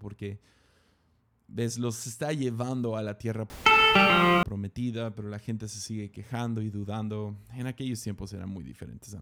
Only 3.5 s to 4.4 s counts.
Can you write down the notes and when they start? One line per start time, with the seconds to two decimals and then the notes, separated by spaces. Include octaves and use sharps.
3.66 A4
3.95 G3
4.10 F3